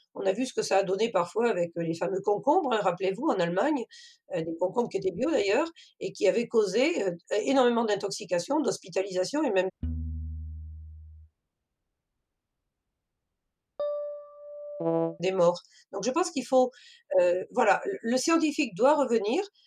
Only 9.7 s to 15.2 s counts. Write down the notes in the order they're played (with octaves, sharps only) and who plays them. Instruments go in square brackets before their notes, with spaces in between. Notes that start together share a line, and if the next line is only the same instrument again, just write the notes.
[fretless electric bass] D#2 B3
[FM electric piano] D5
[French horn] E3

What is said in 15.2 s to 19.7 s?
des morts. Donc je pense qu'il faut, voilà, le scientifique doit revenir,